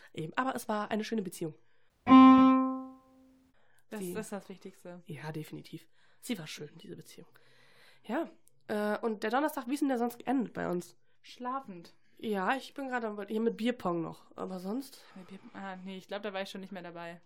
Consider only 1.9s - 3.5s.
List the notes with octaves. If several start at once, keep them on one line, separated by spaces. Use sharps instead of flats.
C4